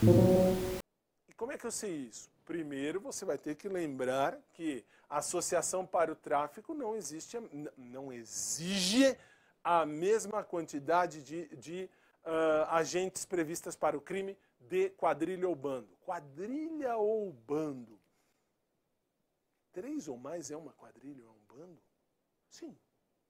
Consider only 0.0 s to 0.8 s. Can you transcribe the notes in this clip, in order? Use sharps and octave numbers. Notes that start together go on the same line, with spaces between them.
A2
F3
A#2
F#3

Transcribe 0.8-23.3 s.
E como é que eu sei isso? Primeiro, você vai ter que lembrar que a associação para o tráfico não existe, não exige a mesma quantidade de, de uh, agentes previstas para o crime de quadrilha ou bando. Quadrilha ou bando? Três ou mais é uma quadrilha ou é um bando? Sim.